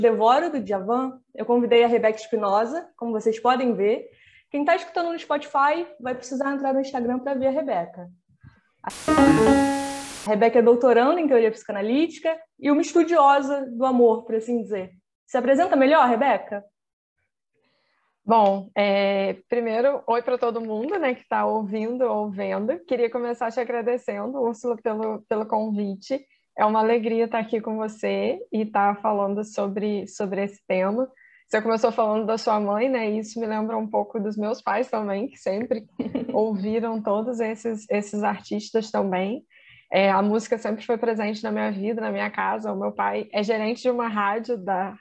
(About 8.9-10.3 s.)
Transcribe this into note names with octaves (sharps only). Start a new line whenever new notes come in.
D#4
C#4
D#3
A3
C#4